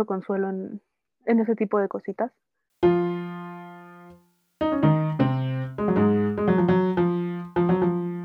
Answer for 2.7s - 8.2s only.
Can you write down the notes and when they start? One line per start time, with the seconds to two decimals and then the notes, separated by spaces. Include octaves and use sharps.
2.83 F3 F4
4.61 D#4
4.72 C#4
4.83 D#3 D#4
5.19 C3 C4
5.78 G#3
5.88 F#3
5.96 G#2 G#3
6.38 G#3
6.48 F#3
6.58 F3
6.68 F#3
6.97 F3
7.56 F3
7.69 F#3
7.82 F3